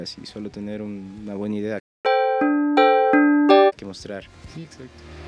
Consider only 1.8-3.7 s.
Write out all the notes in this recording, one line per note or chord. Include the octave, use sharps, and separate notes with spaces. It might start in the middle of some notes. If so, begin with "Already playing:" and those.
A4 C5 G5
D4
A4 C5 G5
D4
G4 D5 G5